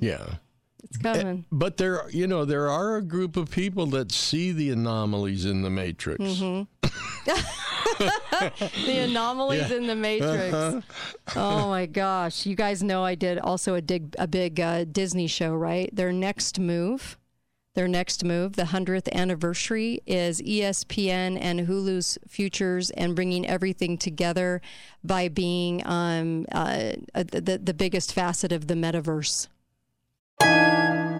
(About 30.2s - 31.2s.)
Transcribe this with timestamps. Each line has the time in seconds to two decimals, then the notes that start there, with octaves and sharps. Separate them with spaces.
30.41 E3 D4 D#4 F5 G#5 G#6 B6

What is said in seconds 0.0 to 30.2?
Yeah. It's coming. But there, you know, there are a group of people that see the anomalies in the matrix. Mhm. the anomalies Yeah. in the matrix. Uh-huh. oh my gosh! You guys know I did also a dig a big uh, Disney show, right? Their next move, their next move, the hundredth anniversary is ESPN and Hulu's futures and bringing everything together by being um, uh, uh, the the biggest facet of the metaverse,